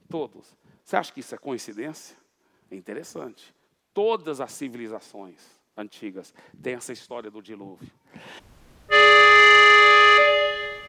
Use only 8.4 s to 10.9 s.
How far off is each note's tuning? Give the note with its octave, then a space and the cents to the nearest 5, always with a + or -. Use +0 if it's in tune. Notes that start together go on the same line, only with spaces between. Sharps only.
G#4 +0 D5 +0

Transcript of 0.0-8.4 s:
Todos. Você acha que isso é coincidência? É interessante. Todas as civilizações antigas têm essa história do dilúvio.